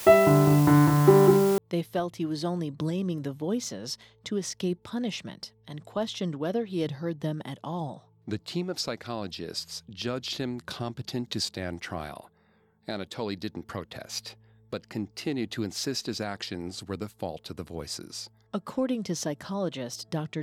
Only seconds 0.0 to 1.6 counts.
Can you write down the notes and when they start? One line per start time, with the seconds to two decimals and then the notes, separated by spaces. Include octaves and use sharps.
0.06 G3 E5
0.27 D3
0.47 D3
0.67 D3
0.87 D3
1.07 G3
1.28 G3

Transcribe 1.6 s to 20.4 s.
They felt he was only blaming the voices to escape punishment and questioned whether he had heard them at all. The team of psychologists judged him competent to stand trial. Anatoly didn't protest, but continued to insist his actions were the fault of the voices. According to psychologist Dr.